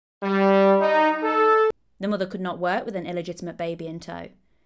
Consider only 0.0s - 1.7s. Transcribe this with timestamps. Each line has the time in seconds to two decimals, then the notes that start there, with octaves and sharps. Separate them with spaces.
0.23 G3
0.80 D#4
1.23 A4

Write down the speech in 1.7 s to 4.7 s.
The mother could not work with an illegitimate baby in tow.